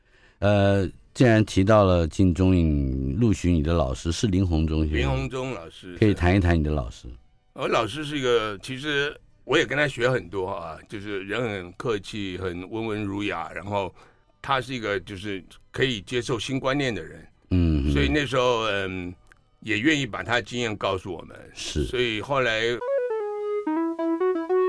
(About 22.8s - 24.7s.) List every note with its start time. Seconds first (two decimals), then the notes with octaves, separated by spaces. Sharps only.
22.81 B4
22.88 C#5
22.98 B4
23.10 A4
23.20 G#4
23.67 D#4
23.76 E4
23.99 E4
24.20 F#4
24.35 E4
24.49 F#4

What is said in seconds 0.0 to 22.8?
呃，既然提到了进中影录取你的老师是林鸿忠，林鸿中老师，可以谈一谈你的老师。我老师是一个，其实我也跟他学很多啊，就是人很客气，很温文儒雅，然后他是一个就是可以接受新观念的人。嗯，所以那时候嗯。也愿意把他的经验告诉我们，是，所以后来